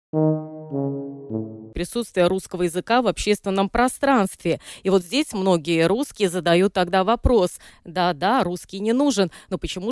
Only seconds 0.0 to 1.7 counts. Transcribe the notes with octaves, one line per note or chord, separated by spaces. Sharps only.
D#3
C#3
A2